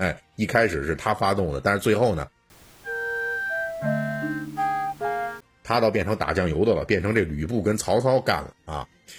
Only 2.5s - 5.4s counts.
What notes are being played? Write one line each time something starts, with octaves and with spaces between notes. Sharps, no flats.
A#4 G5
E5
D3 A3 C4 D#5
D4 D#4
G#4 G5
A#3 G#4 F5 G#5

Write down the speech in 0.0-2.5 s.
一开始是他发动的，但是最后呢，